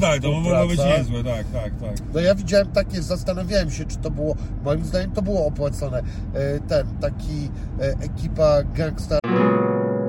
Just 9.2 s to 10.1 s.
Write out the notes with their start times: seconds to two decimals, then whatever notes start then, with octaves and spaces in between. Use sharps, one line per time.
9.24 A#2
9.28 F#3
9.32 B3
9.36 C#3
9.40 G#3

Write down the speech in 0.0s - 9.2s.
tak, to mogło być niezłe, tak, tak, tak. No ja widziałem takie, zastanawiałem się, czy to było, moim zdaniem to było opłacone. E, Ten, taki e, ekipa gangsta